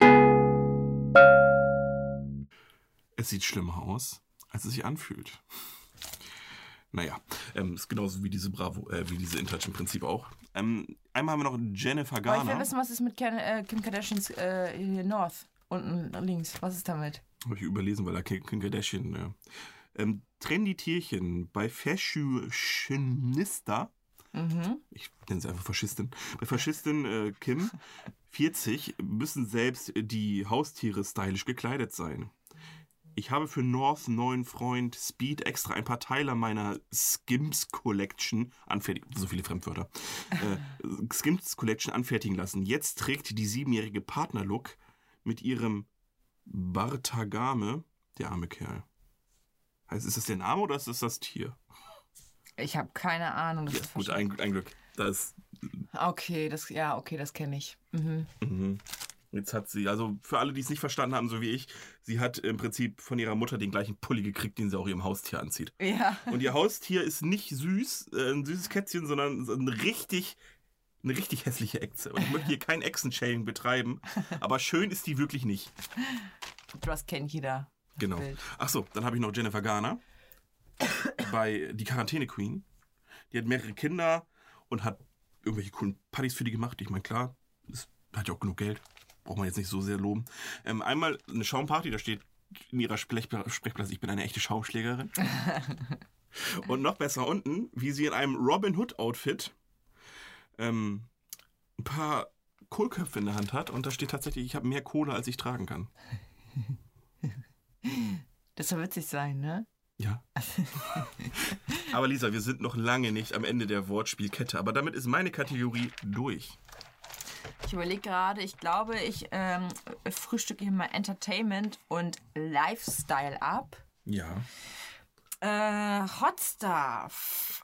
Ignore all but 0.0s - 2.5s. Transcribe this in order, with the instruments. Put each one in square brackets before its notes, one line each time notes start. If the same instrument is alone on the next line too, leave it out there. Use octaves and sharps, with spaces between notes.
[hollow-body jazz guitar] C#2 B3 G#4
[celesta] C#5 F5 F6